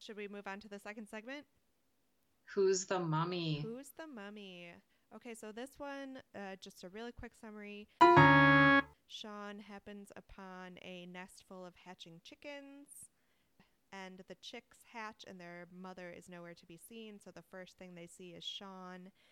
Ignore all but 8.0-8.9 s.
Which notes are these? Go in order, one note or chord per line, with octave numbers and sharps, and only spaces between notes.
F4 B5
D2 C#4 A#5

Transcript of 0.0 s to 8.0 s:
Should we move on to the second segment? Who's the mummy? Who's the mummy? Okay, so this one, uh, just a really quick summary.